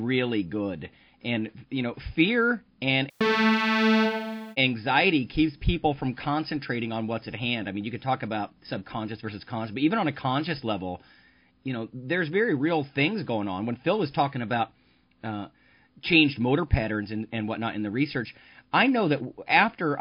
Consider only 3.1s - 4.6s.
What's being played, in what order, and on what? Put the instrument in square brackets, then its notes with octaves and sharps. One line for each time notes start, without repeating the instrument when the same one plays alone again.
[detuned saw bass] A3